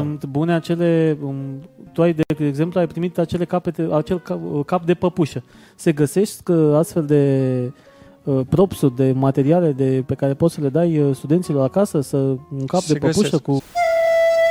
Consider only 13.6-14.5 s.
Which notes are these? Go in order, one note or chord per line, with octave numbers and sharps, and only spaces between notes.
F5
E5